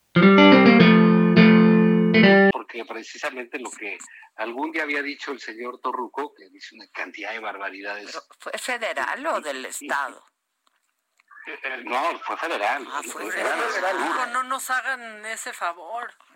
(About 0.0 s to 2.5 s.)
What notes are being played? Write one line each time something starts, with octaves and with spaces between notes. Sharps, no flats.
F3
G3
D4
C4
A#3
F3 A3
F3 A3
A3
G3